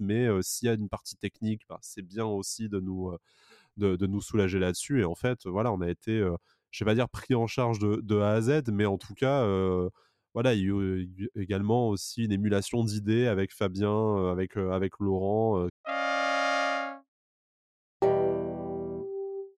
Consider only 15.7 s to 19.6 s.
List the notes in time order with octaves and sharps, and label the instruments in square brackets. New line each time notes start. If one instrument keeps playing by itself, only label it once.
[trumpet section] C#4 D5 D#5 F5
[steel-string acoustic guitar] E2 B2 G3 [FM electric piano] G4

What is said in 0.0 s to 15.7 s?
Mais euh, s'il y a une partie technique, bah, c'est bien aussi de nous, euh, de, nous soulager là-dessus. Et en fait, voilà, on a été, je ne vais pas dire pris en charge de, A à Z, mais en tout cas, voilà, il y a eu également aussi une émulation d'idées avec Fabien, avec, avec Laurent,